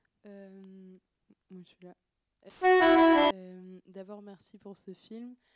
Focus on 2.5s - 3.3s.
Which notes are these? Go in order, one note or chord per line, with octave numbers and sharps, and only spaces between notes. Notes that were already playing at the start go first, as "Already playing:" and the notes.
F#4
E4
E4
D4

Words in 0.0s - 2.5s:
Euh, moi, je suis là.